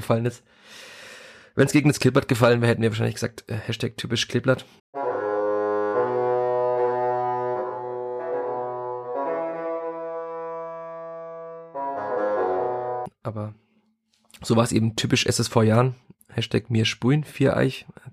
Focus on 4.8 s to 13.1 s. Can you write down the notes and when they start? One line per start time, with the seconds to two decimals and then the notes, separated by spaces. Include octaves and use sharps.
4.95 C#3
5.03 B2
5.11 G#2
5.94 B2
6.77 B2
7.55 G#2
7.60 B2
8.20 E3
8.31 C#3
8.43 B2
9.03 B2
9.14 C#3
9.25 E3
9.53 E3
9.81 E3
11.74 C#3
11.95 G#2
12.10 B2
12.16 G#2
12.37 F#2
12.58 B2